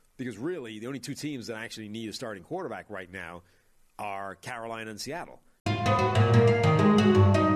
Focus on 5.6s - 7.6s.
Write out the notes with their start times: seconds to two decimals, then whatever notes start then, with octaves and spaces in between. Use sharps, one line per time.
5.66 F4
5.86 B3
5.99 F#4
6.15 A#2
6.34 A#3
6.47 F5
6.63 D#3
6.79 G#3
6.98 F#4
7.15 G2
7.34 D#4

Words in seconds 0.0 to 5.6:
Because really, the only two teams that actually need a starting quarterback right now are Carolina and Seattle.